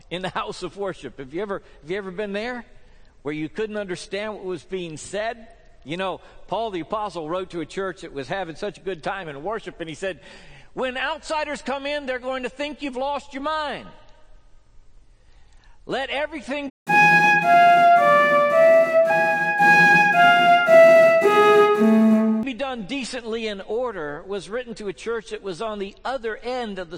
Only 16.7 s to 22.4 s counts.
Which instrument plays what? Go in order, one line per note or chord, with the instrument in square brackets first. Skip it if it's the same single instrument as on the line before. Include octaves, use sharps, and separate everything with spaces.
[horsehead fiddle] G#5
F5
D5
E5
G#5
G#5
F5
E5
G#4
A3